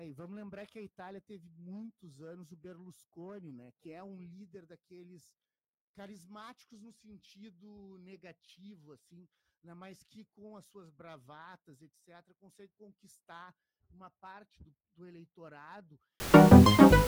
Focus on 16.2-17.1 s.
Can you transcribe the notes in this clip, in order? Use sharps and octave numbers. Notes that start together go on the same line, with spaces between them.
E3 G3 D4 F#4 A#4
F2 B2 G3 B3
G#2 C6
F3 G3 C#4 D#4
G#1 B4